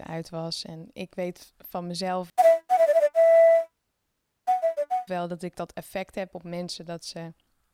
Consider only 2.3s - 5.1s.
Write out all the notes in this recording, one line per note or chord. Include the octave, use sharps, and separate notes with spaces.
F#5
E5
F#5
E5
D5
E5
D5
E5
F#5
E5
D5
F#5